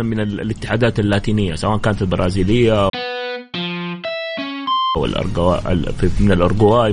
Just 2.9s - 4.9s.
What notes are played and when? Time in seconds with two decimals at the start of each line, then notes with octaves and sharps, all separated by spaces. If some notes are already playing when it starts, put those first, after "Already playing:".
2.94 B3
3.55 F3
4.05 E5
4.38 C#4
4.67 C6